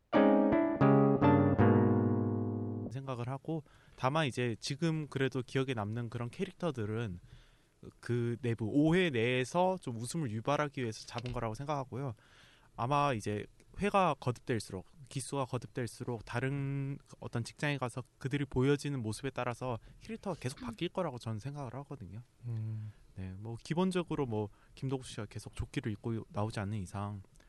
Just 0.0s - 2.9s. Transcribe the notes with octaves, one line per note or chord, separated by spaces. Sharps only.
G#3 C4 C#4 D#4 D5 F5
D4 E4
C#3 G#3 G4
G2 C#3 A#3 D4 A5
G#2 B2 A#3